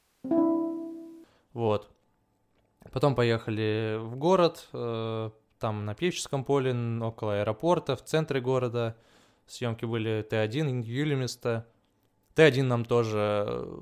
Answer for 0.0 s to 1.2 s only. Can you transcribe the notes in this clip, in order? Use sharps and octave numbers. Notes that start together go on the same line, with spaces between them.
C4
E4
D4